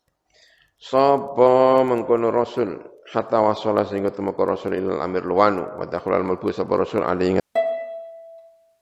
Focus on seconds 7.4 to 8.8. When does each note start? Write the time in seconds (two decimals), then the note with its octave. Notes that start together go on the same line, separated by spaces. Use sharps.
7.55 E5